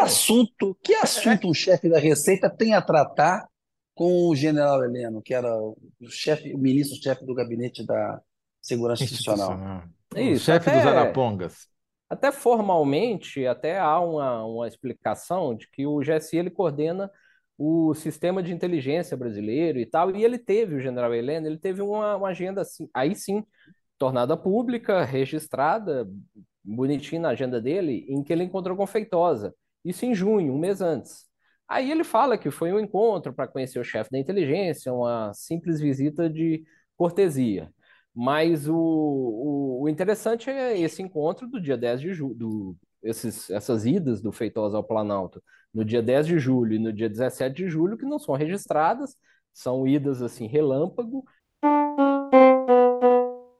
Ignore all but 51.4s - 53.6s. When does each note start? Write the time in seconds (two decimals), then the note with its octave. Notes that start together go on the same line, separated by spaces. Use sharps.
51.64 D4
51.98 C#4
52.33 C4
52.68 B3
53.02 B3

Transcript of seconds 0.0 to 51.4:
Que assunto, que assunto o chefe da Receita tem a tratar com o general Heleno, que era o chefe, o ministro-chefe do gabinete da Segurança Institucional? Isso, o chefe até, dos Arapongas. Até formalmente, até há uma, uma explicação de que o GSI ele coordena o sistema de inteligência brasileiro e tal, e ele teve, o general Heleno, ele teve uma, uma agenda assim, aí sim, tornada pública, registrada, bonitinho na agenda dele, em que ele encontrou com Feitosa. Isso em junho, um mês antes. Aí ele fala que foi um encontro para conhecer o chefe da inteligência, uma simples visita de cortesia. Mas o, o, o, interessante é esse encontro do dia 10 de julho, essas idas do Feitosa ao Planalto no dia 10 de julho e no dia 17 de julho, que não são registradas, são idas assim relâmpago,